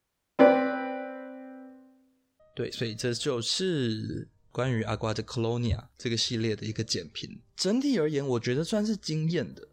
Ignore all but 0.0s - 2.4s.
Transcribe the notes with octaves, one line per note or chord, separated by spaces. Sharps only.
C4 B4 D5